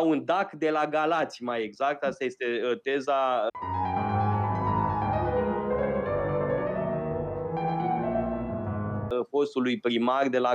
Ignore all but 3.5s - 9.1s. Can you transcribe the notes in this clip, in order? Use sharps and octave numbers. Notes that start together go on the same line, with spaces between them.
B5
F#2 A#5
G#5
F#2
G5
G#2 G5
G5
G#2
G#5
F#3 A5
B5
G#1
B5
G#2 A#5
A5
G#2
G#5
D2 G5
D#5
F3
B4
G#3 A#4
A#4
G#3
B4
C#2 C5
C#5
C5
G3
C#5
G1 D5
C#5
D3
D5
B1 C5
C#5
F#3 D5
D#5
D#2 E5
D#3
G1
D#3
E3
G5
E3
G5
A#2 F#5
G5
A#1
E5
A#2 E5
B1
G#2
G#2
F1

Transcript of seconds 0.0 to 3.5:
un DAC de la Galați, mai exact. Asta este uh, teza